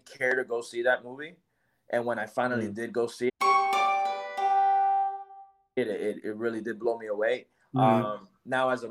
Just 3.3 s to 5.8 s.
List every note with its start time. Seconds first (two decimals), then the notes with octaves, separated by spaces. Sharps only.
3.41 G4 C#6
3.73 D5 D6
4.05 B4
4.37 G4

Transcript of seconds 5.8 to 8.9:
it, it, it really did blow me away. Mhm. Um, now, as a